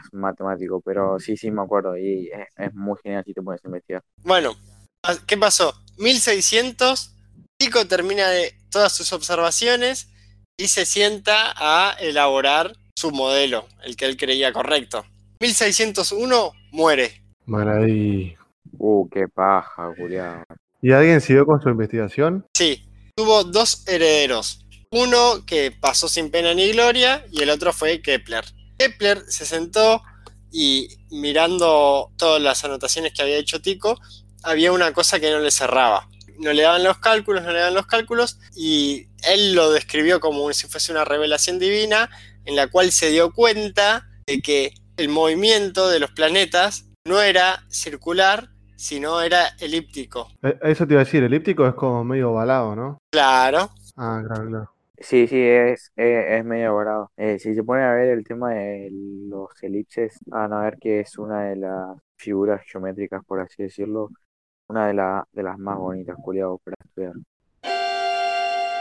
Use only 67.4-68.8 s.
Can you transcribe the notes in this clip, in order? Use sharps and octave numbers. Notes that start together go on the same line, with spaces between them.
G4 F5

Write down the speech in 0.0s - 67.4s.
matemático, pero sí, sí me acuerdo y es, es muy genial si te puedes investigar. Bueno, ¿qué pasó? 1600, Tico termina de todas sus observaciones y se sienta a elaborar su modelo, el que él creía correcto. 1601 muere. Maravilla. Uh, qué paja, Julián. ¿Y alguien siguió con su investigación? Sí, tuvo dos herederos. Uno que pasó sin pena ni gloria y el otro fue Kepler. Kepler se sentó y mirando todas las anotaciones que había hecho Tico, había una cosa que no le cerraba. No le daban los cálculos, no le daban los cálculos y él lo describió como si fuese una revelación divina en la cual se dio cuenta de que el movimiento de los planetas no era circular, sino era elíptico. Eh, Eso te iba a decir, elíptico es como medio ovalado, ¿no? Claro, Ah, claro, claro. Sí, sí, es, es, es medio dorado. Eh, si se pone a ver el tema de los elipses, van a ver que es una de las figuras geométricas, por así decirlo, una de, la, de las más bonitas, culiado, para estudiar.